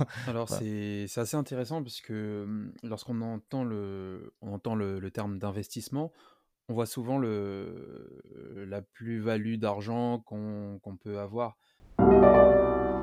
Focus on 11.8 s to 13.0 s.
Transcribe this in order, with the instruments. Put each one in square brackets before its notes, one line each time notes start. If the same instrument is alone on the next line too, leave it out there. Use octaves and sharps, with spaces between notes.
[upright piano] C2 B2 G3 F5
D#5
D5
D5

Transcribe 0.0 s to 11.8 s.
Alors c'est assez intéressant parce que hum, lorsqu'on entend le, on entend le, terme d'investissement, on voit souvent le, la plus-value d'argent qu'on peut avoir.